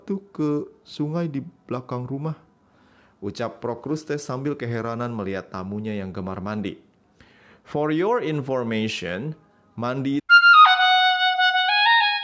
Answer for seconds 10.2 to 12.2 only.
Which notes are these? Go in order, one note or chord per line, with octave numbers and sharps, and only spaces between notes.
F6
F6
D#6
F#5
F#5
F#5
F#5
G#5
A#5
G#5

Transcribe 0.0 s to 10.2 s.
tuh ke sungai di belakang rumah. Ucap Procrustes sambil keheranan melihat tamunya yang gemar mandi. For your information, mandi